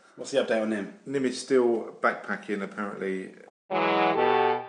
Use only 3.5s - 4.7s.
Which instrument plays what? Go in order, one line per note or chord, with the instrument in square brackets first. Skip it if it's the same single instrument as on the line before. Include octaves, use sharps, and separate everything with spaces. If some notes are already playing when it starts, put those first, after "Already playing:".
[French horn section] E3 F#3 G#3
B2 G4 A4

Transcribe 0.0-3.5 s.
What's the update on Nim? Nim is still backpacking apparently